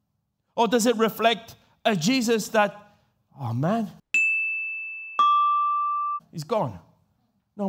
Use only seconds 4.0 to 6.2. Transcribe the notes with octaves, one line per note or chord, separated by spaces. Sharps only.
E7
D6